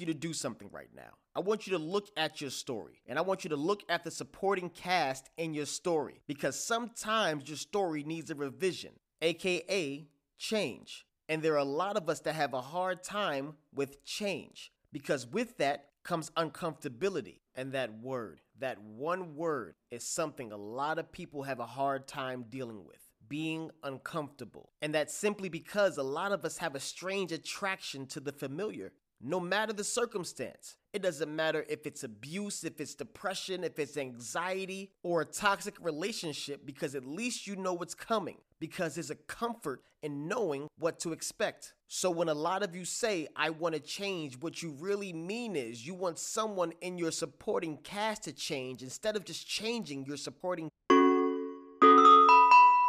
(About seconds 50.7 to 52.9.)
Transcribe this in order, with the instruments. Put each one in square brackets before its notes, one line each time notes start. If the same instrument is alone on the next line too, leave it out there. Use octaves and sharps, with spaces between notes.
[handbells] C#4 F#4 A4 C#6
C#4 F#4 A4 D#6
E6
D#6
B5
B5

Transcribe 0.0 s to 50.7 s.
you to do something right now. I want you to look at your story and I want you to look at the supporting cast in your story because sometimes your story needs a revision, aka change. And there are a lot of us that have a hard time with change because with that comes uncomfortability. And that word, that one word, is something a lot of people have a hard time dealing with being uncomfortable. And that's simply because a lot of us have a strange attraction to the familiar no matter the circumstance. It doesn't matter if it's abuse, if it's depression, if it's anxiety, or a toxic relationship, because at least you know what's coming, because there's a comfort in knowing what to expect. So, when a lot of you say, I want to change, what you really mean is you want someone in your supporting cast to change instead of just changing your supporting